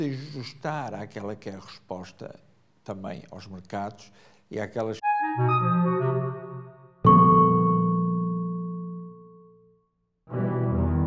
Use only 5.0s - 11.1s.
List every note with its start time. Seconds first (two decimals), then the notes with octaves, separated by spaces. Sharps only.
5.03 G#5
5.21 D#4
5.36 B2
5.49 D#6
5.60 F3
5.85 F#4
5.99 C3
7.05 A#2 D3 F3 G3 A#3 B3 A4 C#6
10.31 B2 E3 G3
10.71 E2 D#3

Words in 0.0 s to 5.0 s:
ajustar àquela que é a resposta também aos mercados e àquelas